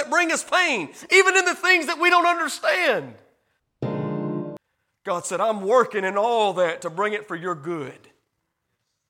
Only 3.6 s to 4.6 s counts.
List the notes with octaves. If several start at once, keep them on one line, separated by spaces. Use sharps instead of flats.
D3 D#3 F3 G#3